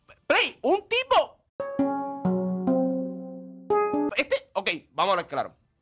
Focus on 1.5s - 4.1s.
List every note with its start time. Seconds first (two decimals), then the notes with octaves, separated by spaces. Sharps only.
1.60 C#5
1.79 C#4
2.25 F#3
2.67 C4
3.70 G#4
3.94 D4